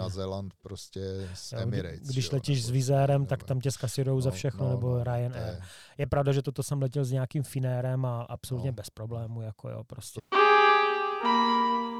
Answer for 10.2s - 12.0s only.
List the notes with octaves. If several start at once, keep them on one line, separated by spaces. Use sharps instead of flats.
G4 G#4
A#3 B5